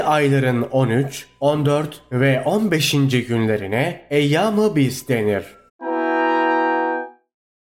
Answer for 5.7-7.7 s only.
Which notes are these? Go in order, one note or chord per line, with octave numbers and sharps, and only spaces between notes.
B3 E4 F#4 G5 G#5 A#5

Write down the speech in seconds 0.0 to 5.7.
ayların 13, 14 ve 15. günlerine Eyyamı biz denir.